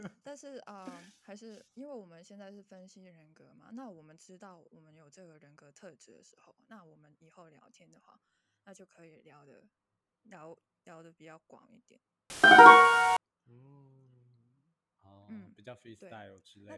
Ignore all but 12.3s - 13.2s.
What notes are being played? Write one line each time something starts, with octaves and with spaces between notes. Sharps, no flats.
G5
F#5
A#4
C#6